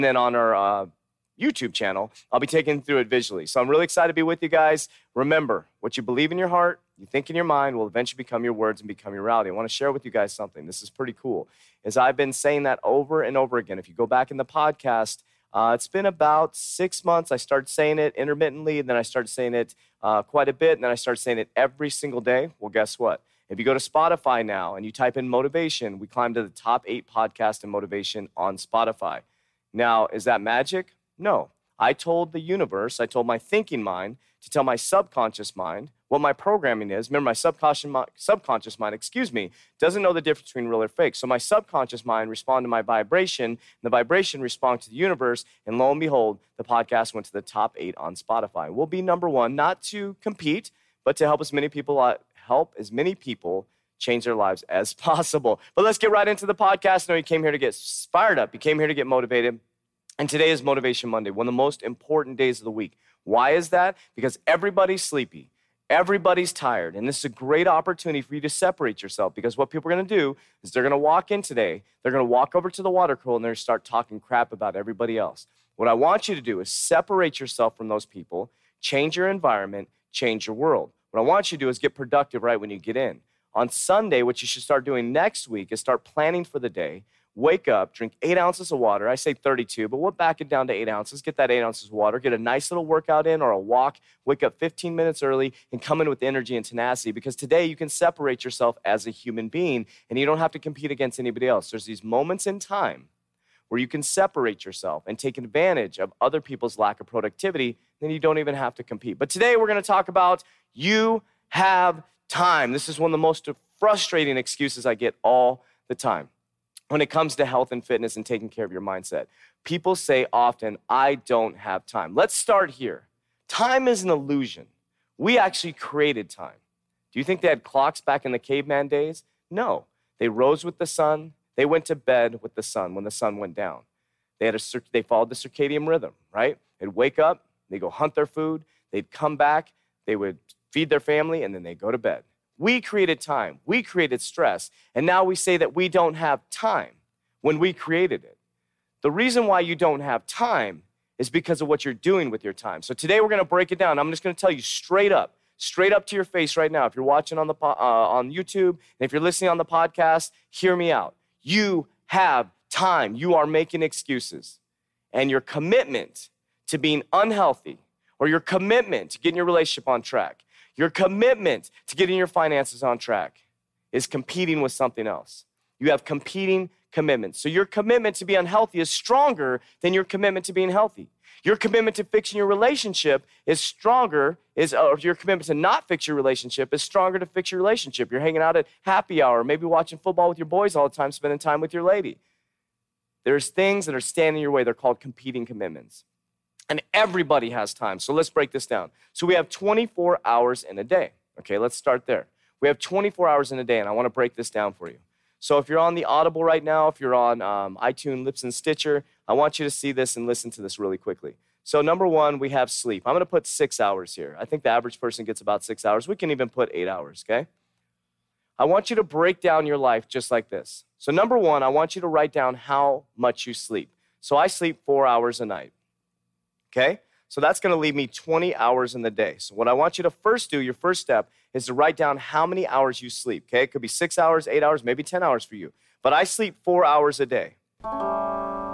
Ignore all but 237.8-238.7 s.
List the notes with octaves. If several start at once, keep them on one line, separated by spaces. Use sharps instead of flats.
A3
C#4
G3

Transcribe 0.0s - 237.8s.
then on our uh, YouTube channel, I'll be taking through it visually. So I'm really excited to be with you guys. Remember, what you believe in your heart, you think in your mind, will eventually become your words and become your reality. I want to share with you guys something. This is pretty cool. As I've been saying that over and over again. If you go back in the podcast, uh, it's been about six months. I started saying it intermittently, and then I started saying it uh, quite a bit, and then I started saying it every single day. Well, guess what? If you go to Spotify now and you type in motivation, we climbed to the top eight podcast in motivation on Spotify. Now, is that magic? No. I told the universe, I told my thinking mind to tell my subconscious mind what my programming is. Remember, my subconscious, subconscious mind, excuse me, doesn't know the difference between real or fake. So my subconscious mind responded to my vibration, and the vibration responded to the universe, and lo and behold, the podcast went to the top eight on Spotify. We'll be number one, not to compete, but to help as many people uh, help as many people change their lives as possible. But let's get right into the podcast. I know you came here to get fired up. You came here to get motivated. And today is Motivation Monday, one of the most important days of the week. Why is that? Because everybody's sleepy. Everybody's tired, and this is a great opportunity for you to separate yourself because what people are going to do is they're going to walk in today, they're going to walk over to the water cooler, and they're going to start talking crap about everybody else. What I want you to do is separate yourself from those people, change your environment, change your world. What I want you to do is get productive right when you get in. On Sunday, what you should start doing next week is start planning for the day wake up, drink eight ounces of water. I say 32, but we'll back it down to eight ounces. Get that eight ounces of water, get a nice little workout in or a walk, wake up 15 minutes early, and come in with energy and tenacity because today you can separate yourself as a human being and you don't have to compete against anybody else. There's these moments in time where you can separate yourself and take advantage of other people's lack of productivity, then you don't even have to compete. But today we're going to talk about you have time. This is one of the most frustrating excuses I get all the time when it comes to health and fitness and taking care of your mindset. People say often, I don't have time. Let's start here. Time is an illusion. We actually created time. Do you think they had clocks back in the caveman days? No. They rose with the sun, they went to bed with the sun when the sun went down. They, had a, they followed the circadian rhythm, right? They'd wake up, they'd go hunt their food, they'd come back, they would feed their family, and then they go to bed. We created time, we created stress, and now we say that we don't have time when we created it. The reason why you don't have time is because of what you're doing with your time. So today we're going to break it down. I'm just going to tell you straight up, straight up to your face right now. If you're watching on the uh, on YouTube and if you're listening on the podcast, hear me out. You have time. You are making excuses. And your commitment to being unhealthy or your commitment to getting your relationship on track your commitment to getting your finances on track is competing with something else. You have competing commitments. So your commitment to be unhealthy is stronger than your commitment to being healthy. Your commitment to fixing your relationship is stronger, is or your commitment to not fix your relationship is stronger to fix your relationship. You're hanging out at happy hour, maybe watching football with your boys all the time, spending time with your lady. There's things that are standing in your way. They're called competing commitments. And everybody has time. So let's break this down. So we have 24 hours in a day. Okay, let's start there. We have 24 hours in a day, and I want to break this down for you. So if you're on the Audible right now, if you're on um, iTunes, Libsyn, Stitcher, I want you to see this and listen to this really quickly. So, number one, we have sleep. I'm going to put six hours here. I think the average person gets about six hours. We can even put eight hours, okay? I want you to break down your life just like this. So, number one, I want you to write down how much you sleep. So, I sleep four hours a night, okay? So, that's going to leave me 20 hours in the day. So, what I want you to first do, your first step, is to write down how many hours you sleep, okay? It could be six hours, eight hours, maybe 10 hours for you. But I sleep four hours a day.